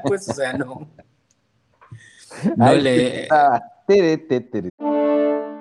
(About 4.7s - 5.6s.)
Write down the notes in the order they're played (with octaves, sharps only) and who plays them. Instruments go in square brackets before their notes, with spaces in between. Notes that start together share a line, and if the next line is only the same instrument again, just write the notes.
[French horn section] A3 D4